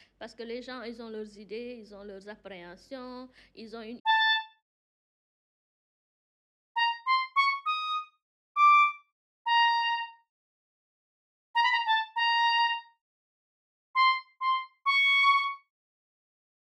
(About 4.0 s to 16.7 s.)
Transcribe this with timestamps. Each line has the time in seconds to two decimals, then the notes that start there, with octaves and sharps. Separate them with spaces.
4.05 A5
6.76 A#5
7.06 C6
7.36 C#6
7.66 D#6
8.56 D6
9.46 A#5
11.55 A#5
11.64 B5
11.72 A#5
11.86 A5
12.16 A#5
13.95 C6
14.41 C6
14.86 C#6